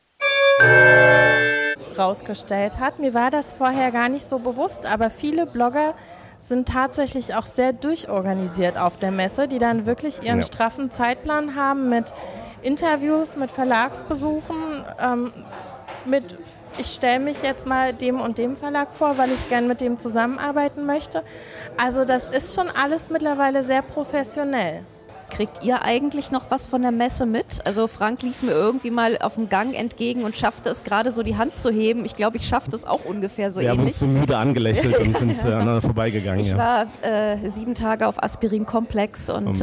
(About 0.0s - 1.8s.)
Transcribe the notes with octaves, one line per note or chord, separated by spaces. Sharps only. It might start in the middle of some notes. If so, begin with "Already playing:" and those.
C#5 D6
D2 B2 D4 A4 G6